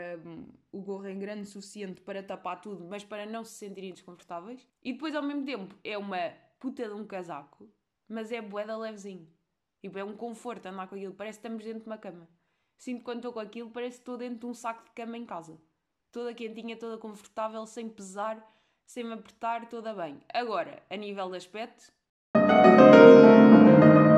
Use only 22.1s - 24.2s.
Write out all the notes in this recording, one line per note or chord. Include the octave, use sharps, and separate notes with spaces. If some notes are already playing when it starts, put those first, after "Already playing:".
G2 D#5
A3 F#5
F#3 D#5
D3 C5
D3 A#4
D3
A3
D3
G1
D#3 C5
G2 D#5
D#5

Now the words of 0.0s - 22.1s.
um, o gorro é grande o suficiente para tapar tudo, mas para não se sentirem desconfortáveis. E depois, ao mesmo tempo, é uma puta de um casaco, mas é boeda levezinho. Tipo, é um conforto andar com aquilo, parece que estamos dentro de uma cama. Sinto quando estou com aquilo, parece que estou dentro de um saco de cama em casa. Toda quentinha, toda confortável, sem pesar, sem me apertar, toda bem. Agora, a nível de aspecto,